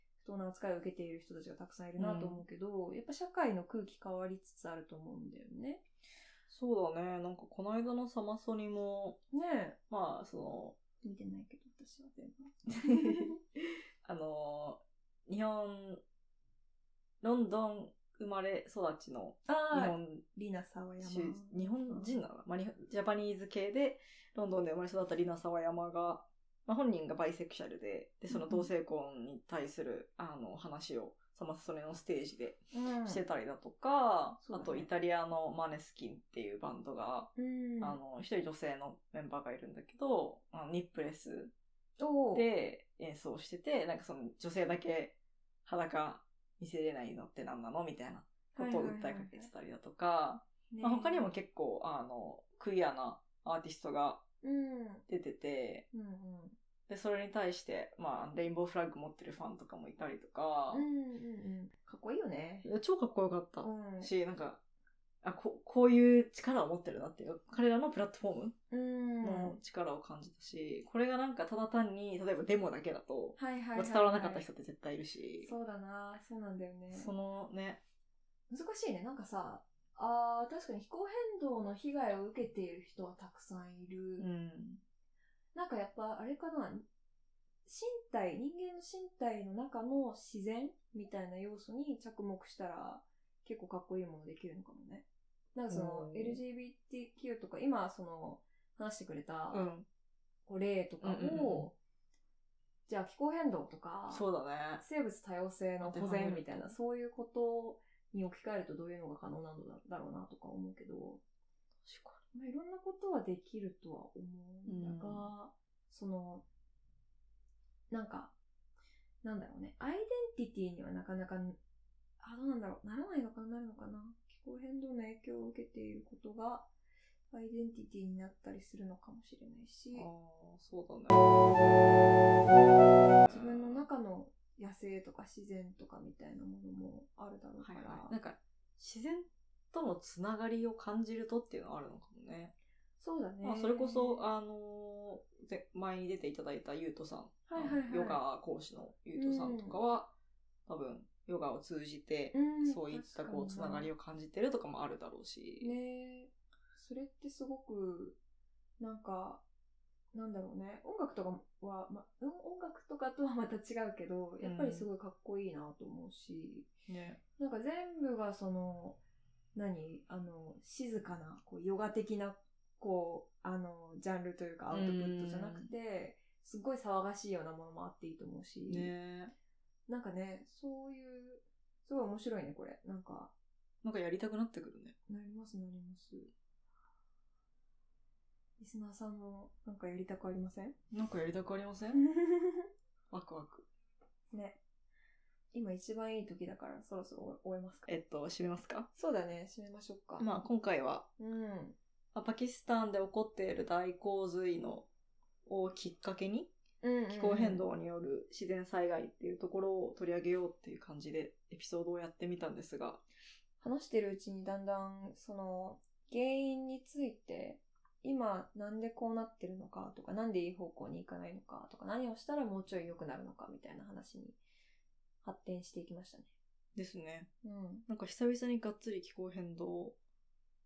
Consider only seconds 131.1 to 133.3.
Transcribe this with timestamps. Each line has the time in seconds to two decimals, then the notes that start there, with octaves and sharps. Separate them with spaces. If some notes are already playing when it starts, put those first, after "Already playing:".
Already playing: A2 F#3 B5
131.54 A2 F#3 A5
132.47 B2 F#3 F#5
132.56 A5
132.66 F#5
132.78 E5
133.09 F#5